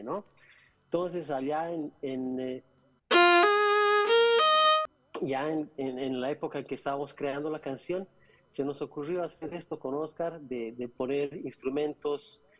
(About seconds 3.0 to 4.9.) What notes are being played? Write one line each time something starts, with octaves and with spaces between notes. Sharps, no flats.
F4
G#4
A#4
D#5